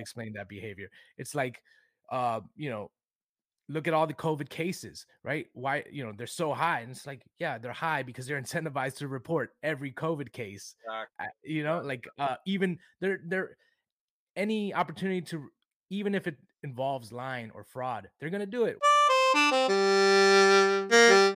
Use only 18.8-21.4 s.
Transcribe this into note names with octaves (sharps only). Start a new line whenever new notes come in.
D5
C5
D4
C4
G3
A#3
G3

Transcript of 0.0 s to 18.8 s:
explain that behavior. It's like, uh, you know, look at all the COVID cases, right? Why, you know, they're so high. And it's like, yeah, they're high because they're incentivized to report every COVID case. Exactly. You know, like uh even they're they're any opportunity to even if it involves lying or fraud, they're going to do it.